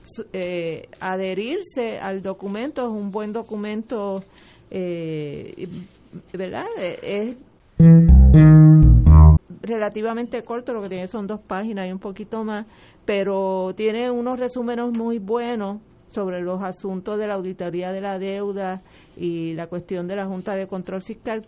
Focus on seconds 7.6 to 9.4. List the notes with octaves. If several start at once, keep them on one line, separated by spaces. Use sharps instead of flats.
E3
C2
D#3
A#1
D#2